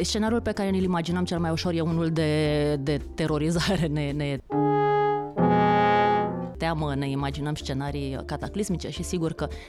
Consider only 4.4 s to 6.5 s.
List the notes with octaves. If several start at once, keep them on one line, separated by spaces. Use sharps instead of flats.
D3 G#4
F2 B2 G#3